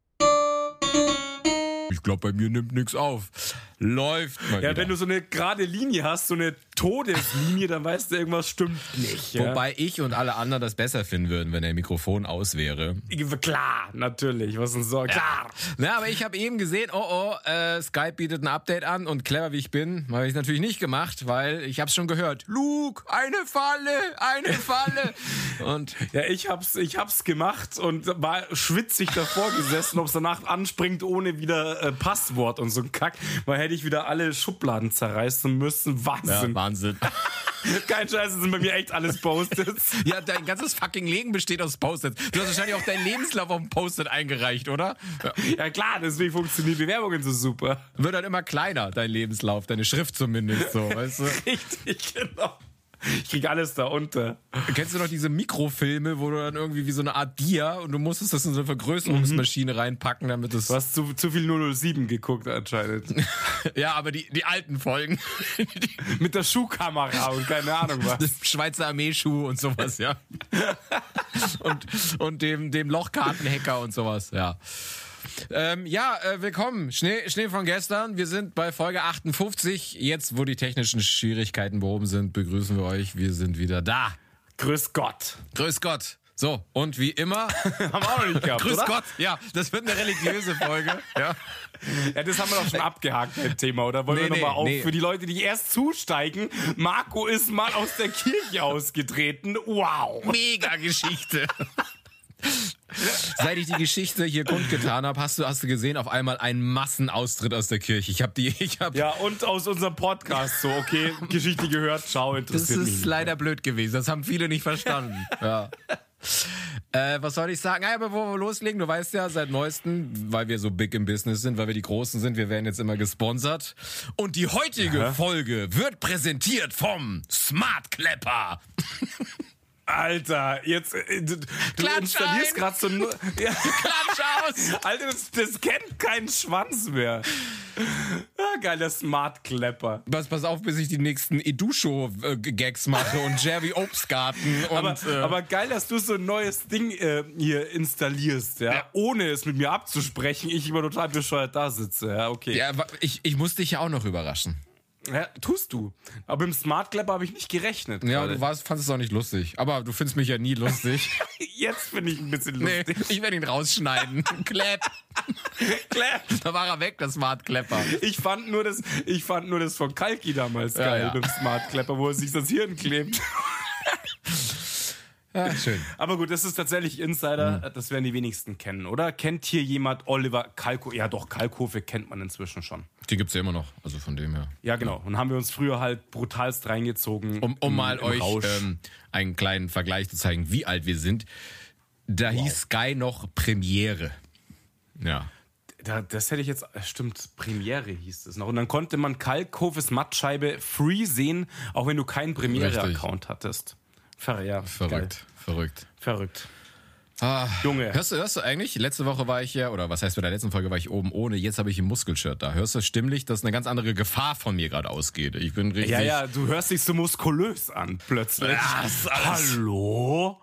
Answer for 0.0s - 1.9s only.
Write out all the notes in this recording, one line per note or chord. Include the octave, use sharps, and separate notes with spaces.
D4
C#4
D4
C#4
D#4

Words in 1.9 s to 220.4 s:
ich glaube, bei mir nimmt nichts auf. Läuft mal Ja, wieder. wenn du so eine gerade Linie hast, so eine Todeslinie, dann weißt du, irgendwas stimmt nicht. Ja? Wobei ich und alle anderen das besser finden würden, wenn der Mikrofon aus wäre. Klar, natürlich. Was denn so? Klar. Na, aber ich habe eben gesehen, oh oh, äh, Skype bietet ein Update an und clever wie ich bin, habe ich natürlich nicht gemacht, weil ich habe es schon gehört. Luke, eine Falle, eine Falle. und Ja, ich hab's, ich hab's gemacht und war schwitzig davor gesessen, ob's danach anspringt ohne wieder äh, Passwort und so ein Kack, weil hätte ich wieder alle Schubladen zerreißen müssen. Wahnsinn. ja, Wahnsinn. Kein Scheiß, das sind bei mir echt alles Post-its. Ja, dein ganzes fucking Leben besteht aus Post-its. Du hast wahrscheinlich auch deinen Lebenslauf auf dem Post-it eingereicht, oder? Ja. Ja klar, deswegen funktionieren Bewerbungen so super. Wird dann immer kleiner, dein Lebenslauf, deine Schrift zumindest so, weißt du? Richtig, genau. Ich krieg alles da unter. Kennst du noch diese Mikrofilme, wo du dann irgendwie wie so eine Art Dia und du musstest das in so eine Vergrößerungsmaschine reinpacken, damit es. Du hast zu, zu viel 007 geguckt anscheinend. Ja, aber die, die alten Folgen. Mit der Schuhkamera und keine Ahnung was. Das Schweizer Armeeschuh und sowas, ja. und, und dem, dem Lochkartenhacker und sowas, ja. Ähm, ja, äh, willkommen. Schnee, Schnee von gestern. Wir sind bei Folge 58. Jetzt, wo die technischen Schwierigkeiten behoben sind, begrüßen wir euch. Wir sind wieder da. Grüß Gott. Grüß Gott. So, und wie immer, Haben wir auch noch nicht gehabt, grüß oder? Gott. Ja, das wird eine religiöse Folge. Ja. Ja, das haben wir doch schon abgehakt, das Thema, oder? Wollen Nee, wir nochmal nee, auf nee. für die Leute, die erst zusteigen? Marco ist mal aus der Kirche ausgetreten. Wow. Mega Geschichte. Seit ich die Geschichte hier kundgetan habe, hast du, hast du gesehen, auf einmal ein Massenaustritt aus der Kirche. Ich habe die, ich habe Ja, und aus unserem Podcast so, okay, Geschichte gehört, schau, Das interessiert mich. ist nicht. leider blöd gewesen. Das haben viele nicht verstanden. ja. Äh, was soll ich sagen? Naja, bevor wir loslegen, du weißt ja seit neuestem, weil wir so big im Business sind, weil wir die Großen sind, wir werden jetzt immer gesponsert. Und die heutige Folge wird präsentiert vom Smart Klepper. Alter, jetzt, äh, du, du installierst gerade so nur, ja, Klatsch aus! Alter, das, das kennt keinen Schwanz mehr. Ah, geiler Smart Klepper. Pass, pass auf, bis ich die nächsten Edusho-Gags mache und Jerry Obstgarten und. Aber, äh, aber geil, dass du so ein neues Ding äh, hier installierst, ja? Ja. Ohne es mit mir abzusprechen, ich immer total bescheuert da sitze, ja, okay. ja, ich, ich muss dich ja auch noch überraschen. Ja, tust du. Aber im Smart Klepper habe ich nicht gerechnet. Ja, gerade. du warst, fandest es auch nicht lustig. Aber du findest mich ja nie lustig. Jetzt finde ich ein bisschen nee, lustig. ich werde ihn rausschneiden. Klepp. Klar. Da war er weg, das Smart Klepper. Ich fand nur das, ich fand nur das von Kalki damals Ja, geil ja. beim Smart Klepper, wo er sich das Hirn klebt. Ja, schön. Aber gut, das ist tatsächlich Insider, das werden die wenigsten kennen, oder? Kennt hier jemand Oliver Kalko? Ja, doch, Kalkofe kennt man inzwischen schon. Die gibt's ja immer noch, also von dem her. Ja, genau. Und haben wir uns früher halt brutalst reingezogen. Um, um im- mal im euch ähm, einen kleinen Vergleich zu zeigen, wie alt wir sind. Da hieß Sky noch Premiere. Ja. Da, das hätte ich jetzt, äh, stimmt, Premiere hieß es noch. Und dann konnte man Kalkhofes Mattscheibe free sehen, auch wenn du keinen Premiere-Account hattest. Ver ja, Verrückt, Geil. verrückt. Verrückt. Ah, Junge. Hörst du, hörst du eigentlich? Letzte Woche war ich ja, oder was heißt bei der letzten Folge war ich oben ohne, jetzt habe ich ein Muskelshirt da. Hörst du stimmlich, dass eine ganz andere Gefahr von mir gerade ausgeht? Ich bin richtig. Ja, ja, du hörst dich so muskulös an, plötzlich. Alles- Hallo?